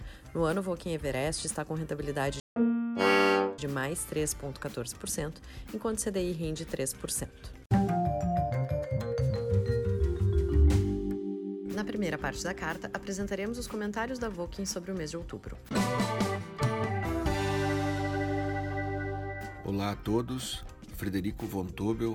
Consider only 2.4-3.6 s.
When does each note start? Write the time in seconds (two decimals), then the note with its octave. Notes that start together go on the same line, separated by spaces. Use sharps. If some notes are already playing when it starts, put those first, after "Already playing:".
2.56 A#3
2.98 G2 C#4 G4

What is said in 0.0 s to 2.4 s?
No ano, o Voking Everest está com rentabilidade